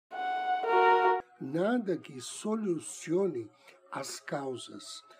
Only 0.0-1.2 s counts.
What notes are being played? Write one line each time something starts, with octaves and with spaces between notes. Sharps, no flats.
F#5
F#4 A#4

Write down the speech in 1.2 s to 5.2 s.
nada que solucione as causas,